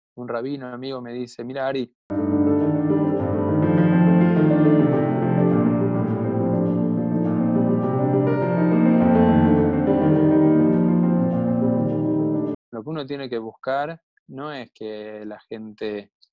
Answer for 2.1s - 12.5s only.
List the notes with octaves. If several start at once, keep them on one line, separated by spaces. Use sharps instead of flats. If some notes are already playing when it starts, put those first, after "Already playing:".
Already playing: G2 D#4
A3
D3
A4
D#3
D4
G3
C4
G2
A3
D#3
F3
F3
C4
A3
F4
D#3
D4
A3
C3
C3
A3
F3
D4
A#2
A#3
G3
A2
A2
C4
F3
D4
A#2
A3
F3
D#4
A#2
C4
G3
G4
C3
D4
G3
A#4
F3
D#4
A#3
C4
F2
A3
D#3
D3
D3
C4
G3
D#3
D#3
D#4
A#3
F3
F3
F4
C4
A#2
A#2
C4
G3
D#3
D#3
D#4
A3
D4